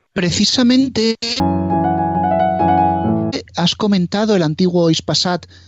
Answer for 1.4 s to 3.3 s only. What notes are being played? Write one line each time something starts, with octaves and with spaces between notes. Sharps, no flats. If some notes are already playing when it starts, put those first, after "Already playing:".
Already playing: F#2 E3 G#5
F#2 E3 G#5
F#5
G#5
F#2 E3 G#5
F#5
E5
F#5
F#2 E3 G#5
F#5
G#5
A2 E3